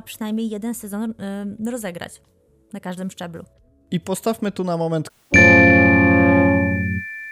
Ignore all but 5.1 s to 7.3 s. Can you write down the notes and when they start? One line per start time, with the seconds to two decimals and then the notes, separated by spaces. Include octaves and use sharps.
5.34 F#2 A2 F3 C#4 A6 D7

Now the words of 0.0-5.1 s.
przynajmniej jeden sezon y, rozegrać na każdym szczeblu. I postawmy tu na moment